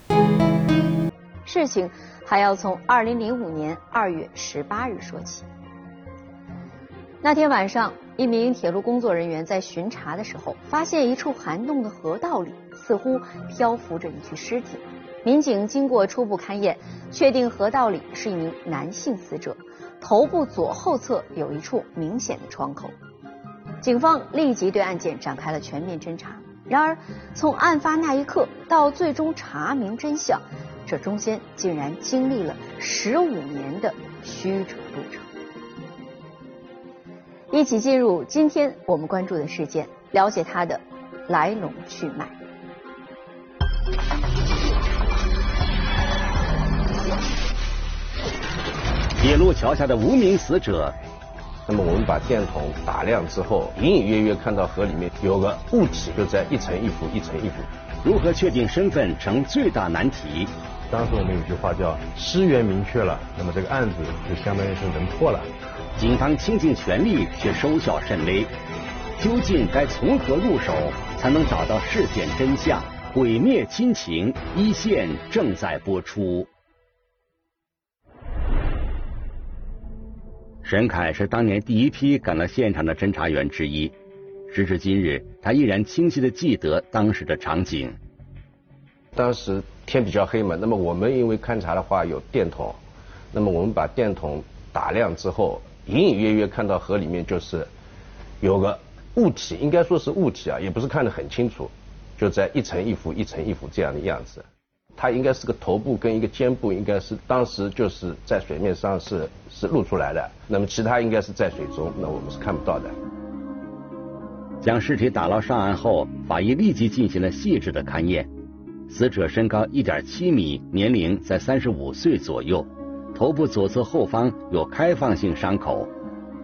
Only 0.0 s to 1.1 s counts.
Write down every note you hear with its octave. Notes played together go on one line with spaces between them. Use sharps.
C#3 E3 G#3 G#4
E4
D#4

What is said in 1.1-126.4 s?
事情还要从二零零五年二月十八日说起。那天晚上，一名铁路工作人员在巡查的时候，发现一处涵洞的河道里似乎漂浮着一具尸体。民警经过初步勘验，确定河道里是一名男性死者，头部左后侧有一处明显的创口。警方立即对案件展开了全面侦查。然而，从案发那一刻到最终查明真相，这中间竟然经历了十五年的曲折路程。一起进入今天我们关注的事件，了解它的来龙去脉。铁路桥下的无名死者。那么我们把电筒打亮之后，隐隐约约看到河里面有个物体，就在一层一浮，一层一浮。如何确定身份成最大难题？当时我们有句话叫“尸源明确了”，那么这个案子就相当于是能破了。警方倾尽全力却收效甚微，究竟该从何入手才能找到事件真相？毁灭亲情一线正在播出。沈凯是当年第一批赶到现场的侦查员之一，时至今日，他依然清晰的记得当时的场景。当时天比较黑嘛，那么我们因为勘察的话有电筒，那么我们把电筒打亮之后，隐隐约约看到河里面就是有个物体，应该说是物体啊，也不是看得很清楚，就在一层一伏、一层一伏这样的样子。它应该是个头部跟一个肩部，应该是当时就是在水面上是是露出来的。那么其他应该是在水中，那我们是看不到的。将尸体打捞上岸后，法医立即进行了细致的勘验。死者身高一点七米，年龄在三十五岁左右，头部左侧后方有开放性伤口。